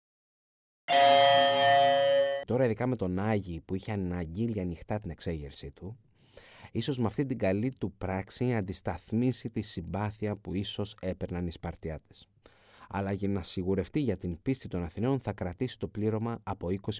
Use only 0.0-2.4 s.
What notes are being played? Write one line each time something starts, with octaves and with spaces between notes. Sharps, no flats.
C#5 F5